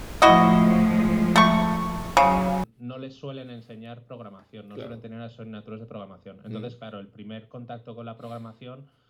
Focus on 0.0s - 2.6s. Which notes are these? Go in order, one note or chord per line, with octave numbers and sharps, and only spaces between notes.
A2 F3 G#3 E4 F#4 D#5
A3 C#6
C#3 F#3